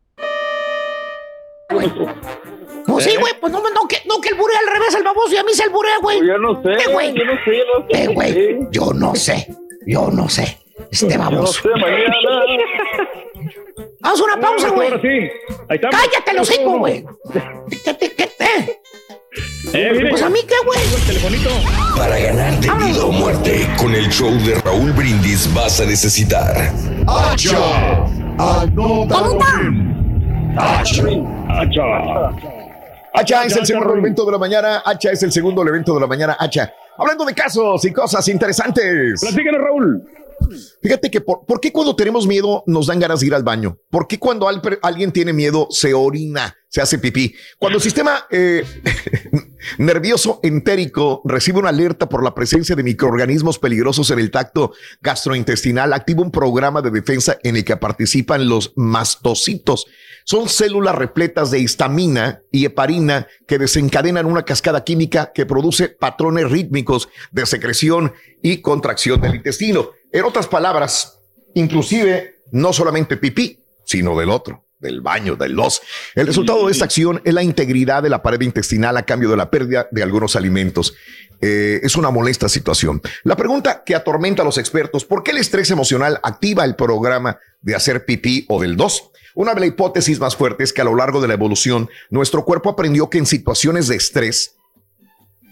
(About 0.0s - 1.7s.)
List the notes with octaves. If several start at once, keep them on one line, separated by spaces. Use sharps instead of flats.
D5 D#5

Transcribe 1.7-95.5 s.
güey. Pues sí, güey, pues no, no, que, no que el buré al revés, el baboso, y a mí se el buré, güey. Yo no sé, ¿Qué, güey? yo no sé, yo no sé. ¿Qué, güey? Yo no sé, yo no sé. Este Yo no baboso. sé, mañana. Vamos a una pausa, güey. Ahora sí. Ahí está. Cállate los hocico, güey. ¿Qué, qué, qué, eh? Eh, mire. Pues a mí qué, güey. Para ganar de vida o muerte, con el show de Raúl Brindis vas a necesitar. ¡Hacha! Hacha es el segundo elemento de la mañana. Hacha es el segundo elemento de la mañana. Hacha. Hablando de casos y cosas interesantes. Platícanos, Raúl. Fíjate que por, ¿por qué cuando tenemos miedo nos dan ganas de ir al baño? ¿Por qué cuando al- alguien tiene miedo se orina, se hace pipí? Cuando el sistema eh, nervioso entérico recibe una alerta por la presencia de microorganismos peligrosos en el tacto gastrointestinal, activa un programa de defensa en el que participan los mastocitos. Son células repletas de histamina y heparina que desencadenan una cascada química que produce patrones rítmicos de secreción y contracción del intestino. En otras palabras, inclusive no solamente pipí, sino del otro, del baño, del los. El resultado de esta acción es la integridad de la pared intestinal a cambio de la pérdida de algunos alimentos. Eh, es una molesta situación. La pregunta que atormenta a los expertos, ¿por qué el estrés emocional activa el programa de hacer pipí o del dos? Una de las hipótesis más fuertes es que a lo largo de la evolución, nuestro cuerpo aprendió que en situaciones de estrés